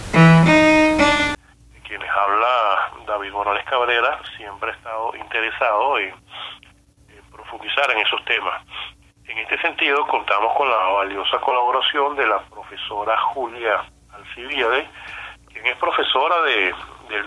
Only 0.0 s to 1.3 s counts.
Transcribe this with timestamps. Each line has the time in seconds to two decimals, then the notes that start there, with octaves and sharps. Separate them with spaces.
0.13 E3
0.46 D#4
0.99 D4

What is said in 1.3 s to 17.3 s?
De quienes habla David Morales Cabrera, siempre ha estado interesado en profundizar en esos temas. En este sentido, contamos con la valiosa colaboración de la profesora Julia Alcibiade, quien es profesora de, del